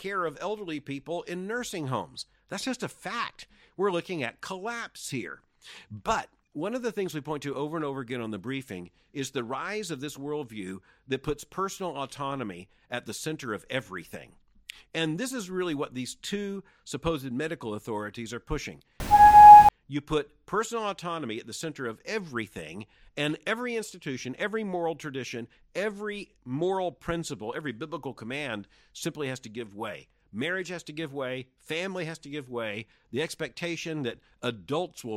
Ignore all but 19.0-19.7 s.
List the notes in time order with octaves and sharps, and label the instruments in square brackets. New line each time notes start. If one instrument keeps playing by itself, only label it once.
[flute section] G#5